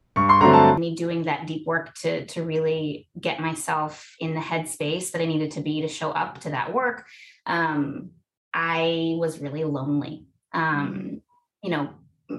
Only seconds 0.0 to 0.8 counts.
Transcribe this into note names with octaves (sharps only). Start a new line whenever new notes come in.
G2 C#6
C6
D3 F#3 A3 C4 A#5
A5